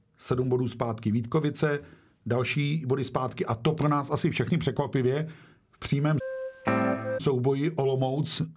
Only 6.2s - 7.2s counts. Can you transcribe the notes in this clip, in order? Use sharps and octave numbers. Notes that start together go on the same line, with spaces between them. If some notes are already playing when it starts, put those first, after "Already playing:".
Already playing: C5
A2 G3 C4 D5
C5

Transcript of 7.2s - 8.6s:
souboji Olomouc